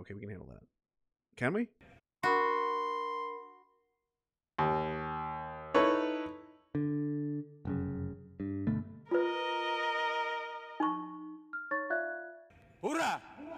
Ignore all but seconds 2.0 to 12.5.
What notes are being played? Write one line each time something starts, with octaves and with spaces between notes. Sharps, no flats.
D4 F#4 A#4 B5 C6
D#2
D#4 E4 A4 B4 C#5
D3
F1 F#2 C#3
G2
G1 D2 B2 A3
F4 A#4 B4 D#5
D#4 C#6
F6
D#4 C#5 C#6 A6
F4 D5 E5 F5 F#6 G#6